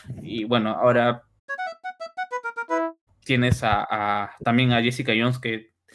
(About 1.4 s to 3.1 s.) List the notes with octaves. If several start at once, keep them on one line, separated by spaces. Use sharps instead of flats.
C#5
F#5
E5
F#5
E5
F#5
B4
A#4
A#4
E4 B4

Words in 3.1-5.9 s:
tienes a, a- también a Jessica Jones que